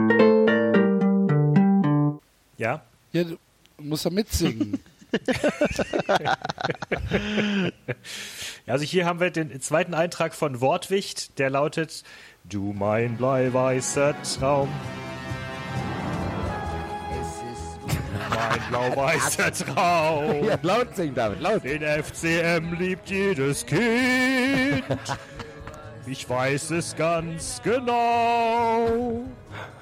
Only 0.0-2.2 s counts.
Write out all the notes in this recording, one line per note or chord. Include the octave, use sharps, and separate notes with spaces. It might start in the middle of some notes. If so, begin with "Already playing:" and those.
Already playing: A2
A#4
A3 A4 C5
A2 A#4 D5
G3 G4 A#4
G3
D3
G3
D3